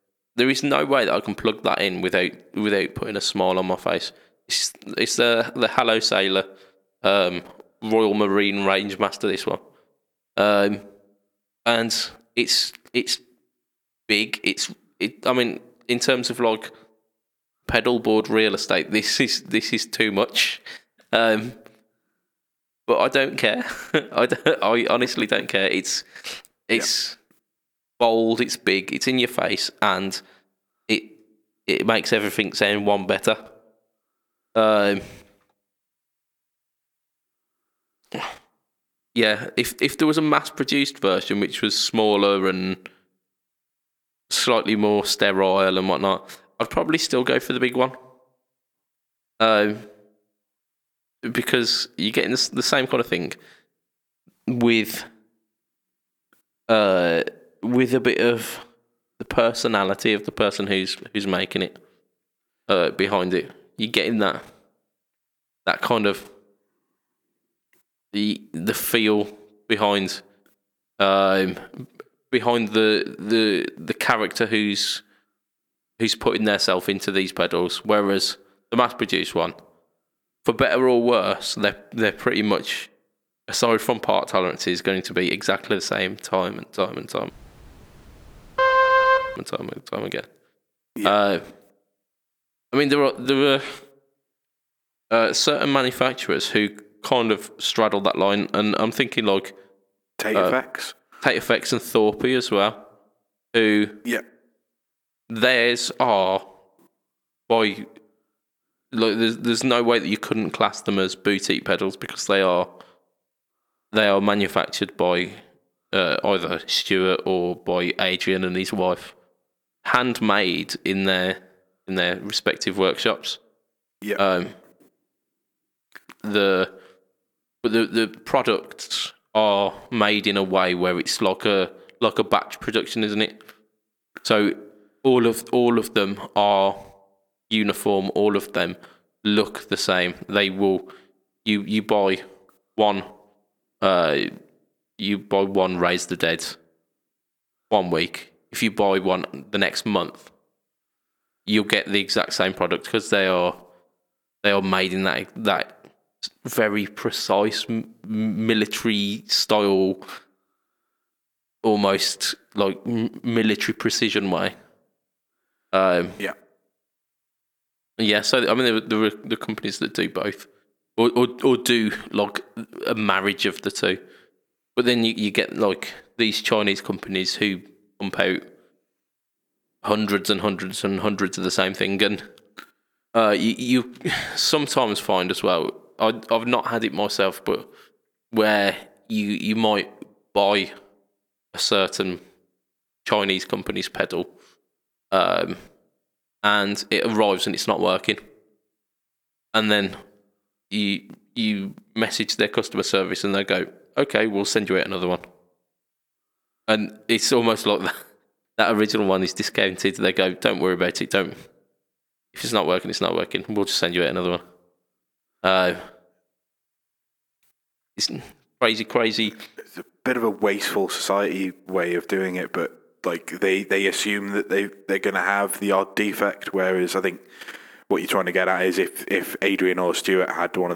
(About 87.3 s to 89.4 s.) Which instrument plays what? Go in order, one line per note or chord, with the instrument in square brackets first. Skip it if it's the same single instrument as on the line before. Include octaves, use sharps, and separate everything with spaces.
[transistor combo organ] C5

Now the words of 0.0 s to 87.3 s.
There is no way that I can plug that in without without putting a smile on my face. It's, it's the the Hello Sailor um, Royal Marine Range Master. This one, um, and it's it's big. It's it. I mean, in terms of like pedal board real estate, this is this is too much. Um, but I don't care. I don't, I honestly don't care. It's it's bold. It's big. It's in your face, and it it makes everything sound one better. Um, yeah, if if there was a mass produced version which was smaller and slightly more sterile and whatnot, I'd probably still go for the big one. Um, because you're getting the, the same kind of thing with uh with a bit of the personality of the person who's who's making it uh behind it. You're getting that that kind of the the feel behind um behind the the the character who's who's putting theirself into these pedals whereas the mass produced one for better or worse they're they're pretty much aside from part tolerances going to be exactly the same time and time and time